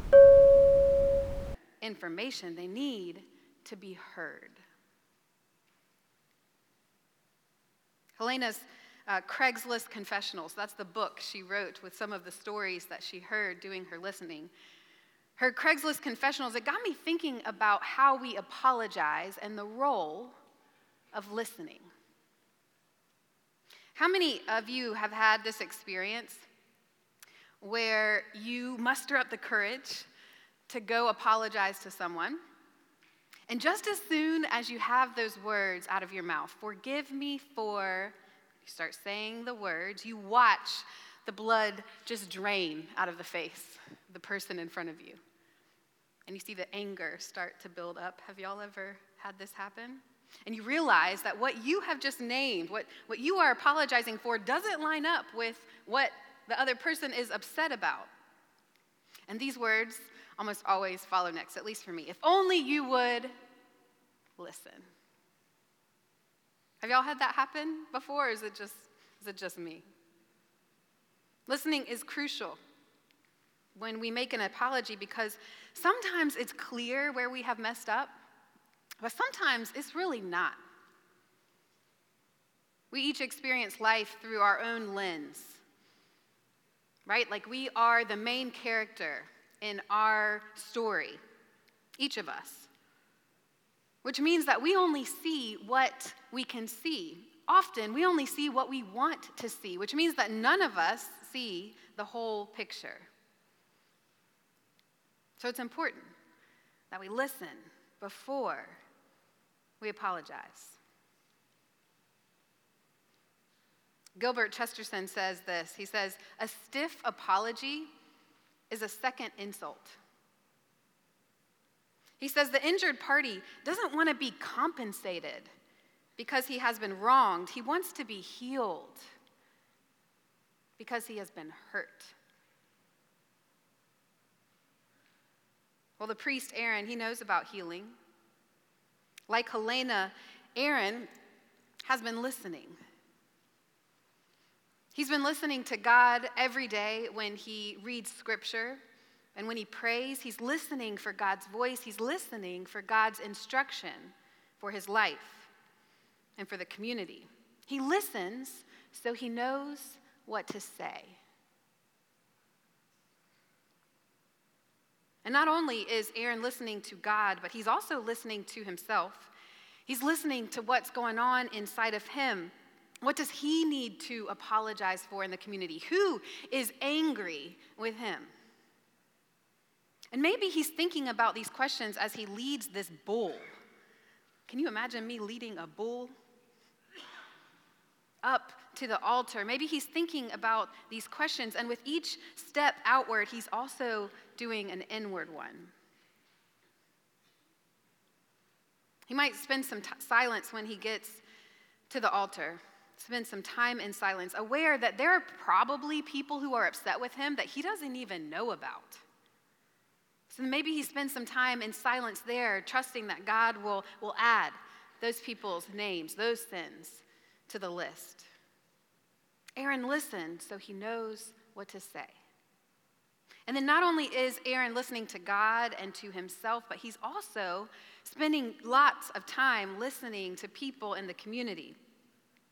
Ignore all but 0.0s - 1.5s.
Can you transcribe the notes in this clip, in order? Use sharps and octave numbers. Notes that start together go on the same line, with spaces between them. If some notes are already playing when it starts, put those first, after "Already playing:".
C#5